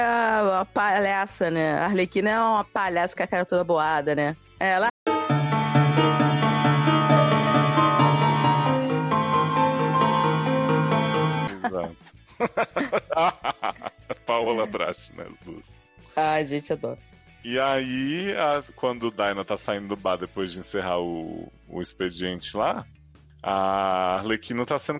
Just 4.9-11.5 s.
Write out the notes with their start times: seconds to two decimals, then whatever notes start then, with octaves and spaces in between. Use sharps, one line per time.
5.07 D#4 A4
5.30 D3
5.52 A3
5.75 D3
5.97 D#4 A#4
6.20 D3
6.42 A3
6.65 D3
6.87 D#4
7.10 D3 D#5
7.17 D5
7.31 A3
7.47 D#5
7.54 D3
7.77 D#4 C6
7.99 D3 A#5
8.21 A3 A#5
8.44 D3 A#5
8.66 C4 A#5
8.90 D#3
9.11 A3 C6
9.33 D#3 C6
9.56 C4 A5
9.79 D#3
9.94 C6
10.01 A3 A#5
10.24 D#3
10.46 C4
10.69 D#3
10.91 A3
11.14 D#3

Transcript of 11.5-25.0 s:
Exato. Paola Brache, né? As duas. Ai, gente, adoro. E aí, a- quando o Dinah tá saindo do bar depois de encerrar o, o expediente lá, a Arlequina tá sendo